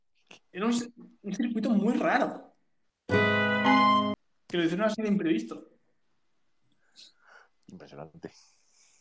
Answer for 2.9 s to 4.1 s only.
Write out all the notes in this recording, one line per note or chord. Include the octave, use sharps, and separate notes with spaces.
G#2 C3 G#3 B4
C4 G#5 C6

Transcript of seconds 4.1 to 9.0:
Que lo hicieron así de imprevisto. Impresionante.